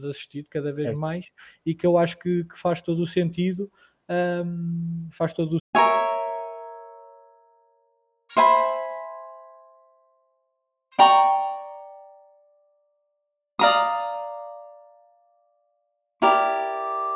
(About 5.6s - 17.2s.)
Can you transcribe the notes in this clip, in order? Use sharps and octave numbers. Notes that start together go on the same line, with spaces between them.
A#4 C#5 E5 G#5
C5 E5 G#5 B5
D5 G5 A#5 C#6
D5 F5 A#5 D#6
E4 G4 A#4 D5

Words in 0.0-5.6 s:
assistido cada vez certo. mais e que eu acho que, que faz todo o sentido, um, faz todo o